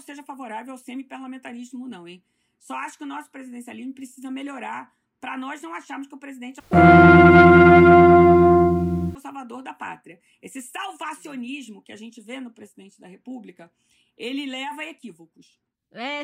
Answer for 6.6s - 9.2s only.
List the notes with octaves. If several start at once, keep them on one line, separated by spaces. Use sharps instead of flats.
F2 E3 F4 F5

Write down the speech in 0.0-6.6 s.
eu seja favorável ao semi-parlamentarismo, não, hein? Só acho que o nosso presidencialismo precisa melhorar para nós não acharmos que o presidente